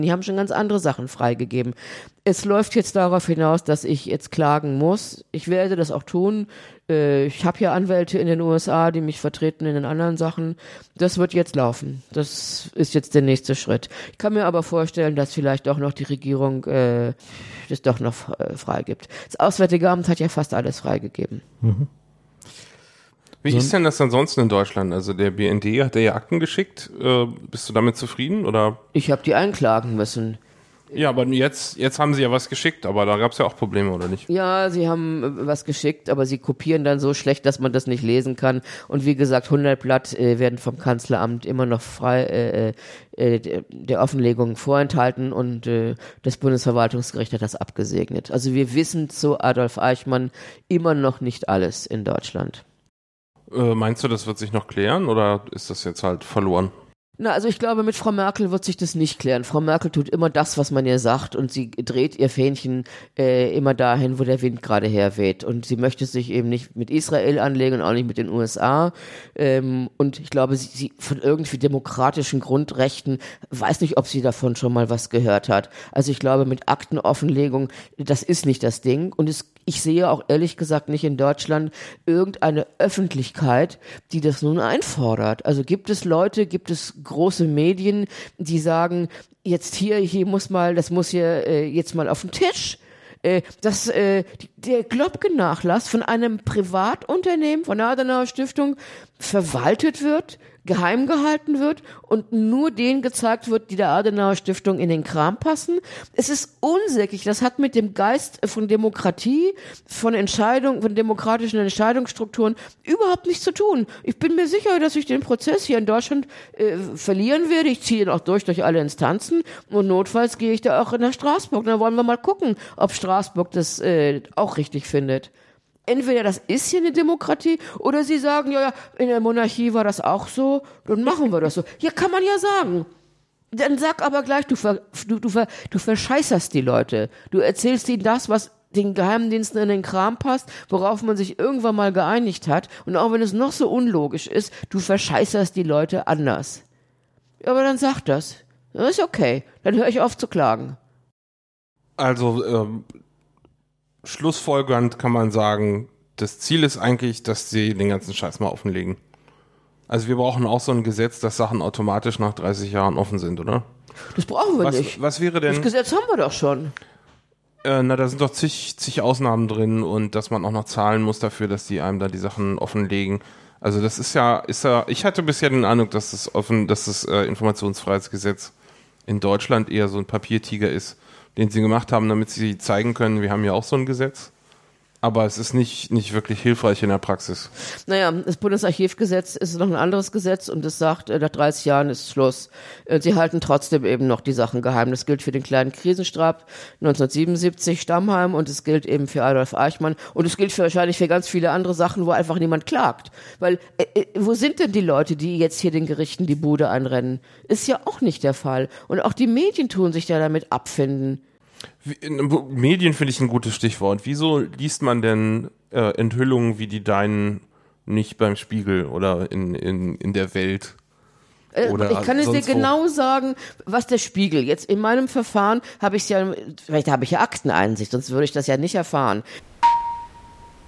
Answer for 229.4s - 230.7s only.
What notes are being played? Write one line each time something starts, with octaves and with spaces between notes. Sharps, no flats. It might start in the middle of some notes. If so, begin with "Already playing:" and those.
A#5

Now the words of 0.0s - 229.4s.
Die haben schon ganz andere Sachen freigegeben. Es läuft jetzt darauf hinaus, dass ich jetzt klagen muss. Ich werde das auch tun. Äh, ich habe ja Anwälte in den USA, die mich vertreten in den anderen Sachen. Das wird jetzt laufen. Das ist jetzt der nächste Schritt. Ich kann mir aber vorstellen, dass vielleicht auch noch die Regierung äh, das doch noch äh, freigibt. Das Auswärtige Amt hat ja fast alles freigegeben. Mhm. Wie so ist denn das ansonsten in Deutschland? Also der BND hat ja Akten geschickt. Äh, bist du damit zufrieden oder? Ich habe die einklagen müssen. Ja, aber jetzt, jetzt haben sie ja was geschickt, aber da gab es ja auch Probleme, oder nicht? Ja, sie haben äh, was geschickt, aber sie kopieren dann so schlecht, dass man das nicht lesen kann. Und wie gesagt, 100 Blatt äh, werden vom Kanzleramt immer noch frei äh, äh, äh der Offenlegung vorenthalten und äh, das Bundesverwaltungsgericht hat das abgesegnet. Also wir wissen zu Adolf Eichmann immer noch nicht alles in Deutschland. Äh, meinst du, das wird sich noch klären oder ist das jetzt halt verloren? Na, also ich glaube, mit Frau Merkel wird sich das nicht klären. Frau Merkel tut immer das, was man ihr sagt und sie dreht ihr Fähnchen äh, immer dahin, wo der Wind gerade herweht. Und sie möchte sich eben nicht mit Israel anlegen und auch nicht mit den USA. Ähm, und ich glaube, sie, sie von irgendwie demokratischen Grundrechten weiß nicht, ob sie davon schon mal was gehört hat. Also ich glaube, mit Aktenoffenlegung, das ist nicht das Ding. Und es ich sehe auch ehrlich gesagt nicht in Deutschland irgendeine Öffentlichkeit, die das nun einfordert. Also gibt es Leute, gibt es große Medien, die sagen, jetzt hier, hier muss mal, das muss hier äh, jetzt mal auf den Tisch äh, dass äh, der Globke-Nachlass von einem Privatunternehmen, von der Adenauer Stiftung, verwaltet wird, geheim gehalten wird und nur denen gezeigt wird, die der Adenauer Stiftung in den Kram passen. Es ist unsäglich. Das hat mit dem Geist von Demokratie, von Entscheidungen, von demokratischen Entscheidungsstrukturen überhaupt nichts zu tun. Ich bin mir sicher, dass ich den Prozess hier in Deutschland äh, verlieren werde. Ich ziehe ihn auch durch, durch alle Instanzen und notfalls gehe ich da auch nach Straßburg. Dann wollen wir mal gucken, ob Straßburg das äh, auch richtig findet entweder das ist hier eine Demokratie oder sie sagen, ja, ja, in der Monarchie war das auch so, dann machen wir das so. Ja, kann man ja sagen. Dann sag aber gleich, du, ver, du, du, ver, du verscheißerst die Leute. Du erzählst ihnen das, was den Geheimdiensten in den Kram passt, worauf man sich irgendwann mal geeinigt hat. Und auch wenn es noch so unlogisch ist, du verscheißerst die Leute anders. Ja, aber dann sag das. Das ist okay. Dann höre ich auf zu klagen. Also, ähm, schlussfolgernd kann man sagen, das Ziel ist eigentlich, dass sie den ganzen Scheiß mal offenlegen. Also wir brauchen auch so ein Gesetz, dass Sachen automatisch nach 30 Jahren offen sind, oder? Das brauchen wir was, nicht. Was wäre denn? Das Gesetz haben wir doch schon. Äh, na, da sind doch zig, zig Ausnahmen drin und dass man auch noch zahlen muss dafür, dass die einem da die Sachen offenlegen. Also das ist ja, ist ja, ich hatte bisher den Eindruck, dass das offen, dass das äh, Informationsfreiheitsgesetz in Deutschland eher so ein Papiertiger ist den sie gemacht haben, damit sie zeigen können, wir haben ja auch so ein Gesetz. Aber es ist nicht, nicht wirklich hilfreich in der Praxis. Naja, das Bundesarchivgesetz ist noch ein anderes Gesetz und es sagt, äh, nach 30 Jahren ist Schluss. Äh, sie halten trotzdem eben noch die Sachen geheim. Das gilt für den kleinen Krisenstab 1977 Stammheim und es gilt eben für Adolf Eichmann und es gilt für wahrscheinlich für ganz viele andere Sachen, wo einfach niemand klagt. Weil, äh, äh, wo sind denn die Leute, die jetzt hier den Gerichten die Bude einrennen? Ist ja auch nicht der Fall. Und auch die Medien tun sich da damit abfinden. Medien finde ich ein gutes Stichwort. Wieso liest man denn äh, Enthüllungen wie die deinen nicht beim Spiegel oder in, in, in der Welt? Äh, Oder ich kann es dir genau sagen, was der Spiegel jetzt in meinem Verfahren habe ich ja, vielleicht habe ich ja Akteneinsicht, sonst würde ich das ja nicht erfahren.